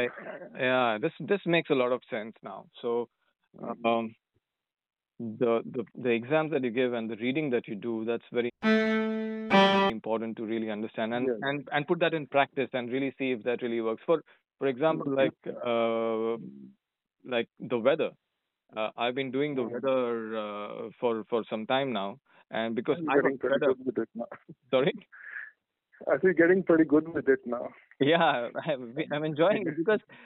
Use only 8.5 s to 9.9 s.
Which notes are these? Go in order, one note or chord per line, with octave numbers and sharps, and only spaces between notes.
A3
G3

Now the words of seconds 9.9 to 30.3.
important to really understand and Yes. and and put that in practice and really see if that really works. For for example, like uh, like the weather. Uh, I've been doing the Mhm. weather uh, for for some time now, and because I'm I getting pretty better. good with it now. Sorry. I feel getting pretty good with it now. Yeah, I'm, I'm enjoying it because